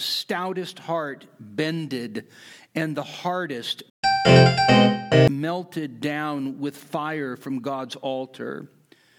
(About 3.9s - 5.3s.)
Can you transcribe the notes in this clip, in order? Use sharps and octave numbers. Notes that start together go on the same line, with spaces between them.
G5
F2 C3 G3 C4 F5
G5
F5
G5
B2 G#3 C4
C3 D#3